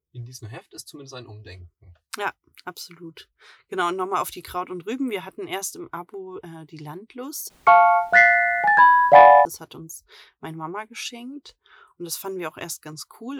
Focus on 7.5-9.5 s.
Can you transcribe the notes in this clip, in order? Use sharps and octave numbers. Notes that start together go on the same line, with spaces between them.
F5 A5 C#6 F6 C#7
F5 F#6 A6 B6 C7
G#5 A6
B5 G#6
D5 F5 F#5 G#5 B5 A6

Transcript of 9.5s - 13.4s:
Das hat uns meine Mama geschenkt. Und das fanden wir auch erst ganz cool.